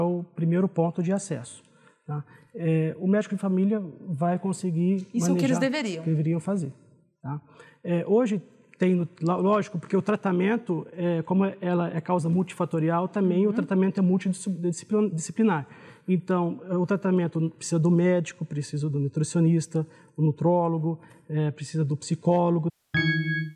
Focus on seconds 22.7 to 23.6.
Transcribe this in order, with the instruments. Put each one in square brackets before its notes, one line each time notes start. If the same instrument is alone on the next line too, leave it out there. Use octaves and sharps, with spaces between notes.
[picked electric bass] D#3 E3 [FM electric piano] G#6 C#7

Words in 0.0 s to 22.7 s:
o primeiro ponto de acesso. Tá? É, o médico de família vai conseguir. Isso é o que eles deveriam. deveriam fazer. Tá? É, hoje tem, lógico, porque o tratamento, é, como ela é causa multifatorial, também uhum. o tratamento é multidisciplinar. Então, o tratamento precisa do médico, precisa do nutricionista, do nutrólogo, é, precisa do psicólogo